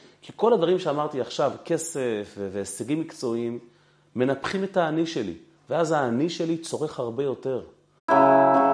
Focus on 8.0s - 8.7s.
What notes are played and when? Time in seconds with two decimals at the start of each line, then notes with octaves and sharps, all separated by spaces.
8.08 C#3 F#3 E4
8.54 C#3 F#3 E4